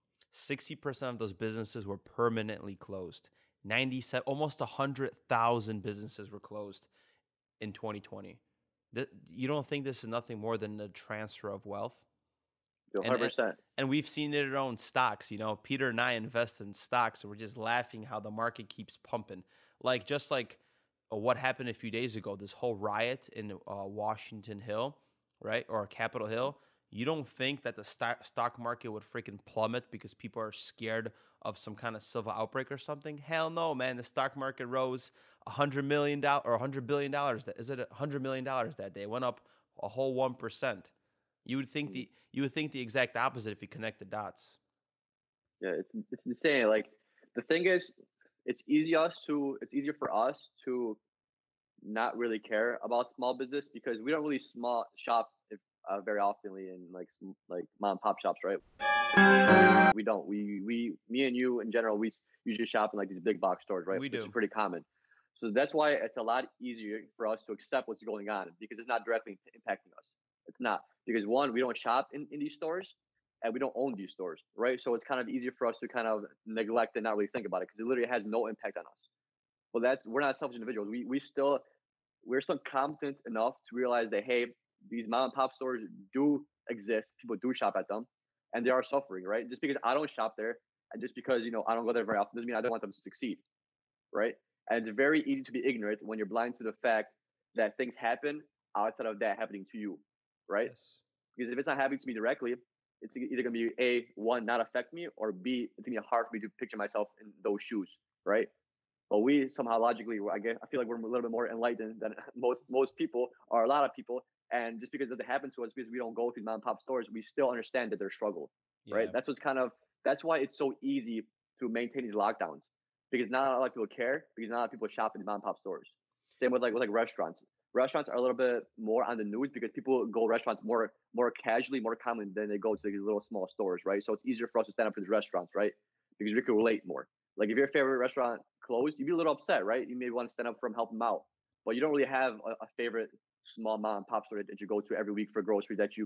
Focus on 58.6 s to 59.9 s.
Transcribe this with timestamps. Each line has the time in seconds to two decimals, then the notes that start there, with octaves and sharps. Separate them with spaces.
58.81 D5 G#5
59.17 G3 C4 C5 G#6
59.48 G#2 F#3 G5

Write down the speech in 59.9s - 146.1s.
We don't. We we me and you in general, we usually shop in like these big box stores, right? We do. Which is pretty common. So that's why it's a lot easier for us to accept what's going on because it's not directly impacting us. It's not because one, we don't shop in, in these stores and we don't own these stores, right? So it's kind of easier for us to kind of neglect and not really think about it because it literally has no impact on us. Well, that's we're not selfish individuals. We we still we're still competent enough to realize that hey, these mom and pop stores do exist. People do shop at them, and they are suffering. Right? Just because I don't shop there, and just because you know I don't go there very often, doesn't mean I don't want them to succeed. Right? And it's very easy to be ignorant when you're blind to the fact that things happen outside of that happening to you. Right? Yes. Because if it's not happening to me directly, it's either gonna be a one not affect me, or b it's gonna be hard for me to picture myself in those shoes. Right? but we somehow logically, I guess, I feel like we're a little bit more enlightened than most most people or a lot of people. And just because it doesn't happen to us because we don't go through mom and pop stores, we still understand that there's struggle, yeah. right? That's what's kind of that's why it's so easy to maintain these lockdowns because not a lot of people care because not a lot of people shop in mom and pop stores. Same with like with like restaurants. Restaurants are a little bit more on the news because people go restaurants more more casually, more commonly than they go to these little small stores, right? So it's easier for us to stand up for these restaurants, right? Because we can relate more. Like if your favorite restaurant closed, you'd be a little upset, right? You may want to stand up for them, help them out, but you don't really have a, a favorite small mom and pop store that you go to every week for groceries that you